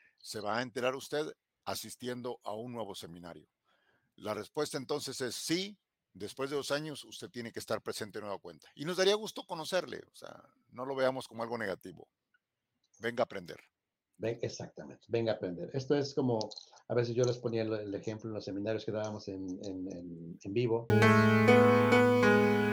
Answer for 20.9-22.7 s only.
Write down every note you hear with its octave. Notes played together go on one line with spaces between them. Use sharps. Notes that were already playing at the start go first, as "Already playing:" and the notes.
Already playing: A2 G#3
A3
B3
B3
G#3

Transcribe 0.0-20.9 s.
se va a enterar usted asistiendo a un nuevo seminario. La respuesta entonces es sí, después de dos años, usted tiene que estar presente en nueva cuenta. Y nos daría gusto conocerle, o sea, no lo veamos como algo negativo. Venga a aprender. Exactamente, venga a aprender. Esto es como, a veces yo les ponía el, ejemplo en los seminarios que dábamos en, en, vivo,